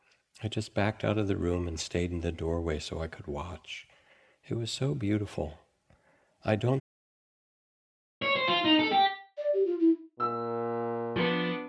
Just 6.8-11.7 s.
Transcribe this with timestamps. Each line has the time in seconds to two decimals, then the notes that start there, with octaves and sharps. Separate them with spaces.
8.22 C#5
8.36 C5
8.48 F4
8.64 D#4
8.79 A4
8.91 G4
9.38 D5
9.54 G4
9.66 F4
9.80 E4
10.20 A#2 E6
11.16 F3 B3 D4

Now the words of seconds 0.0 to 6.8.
I just backed out of the room and stayed in the doorway so I could watch. It was so beautiful. I don't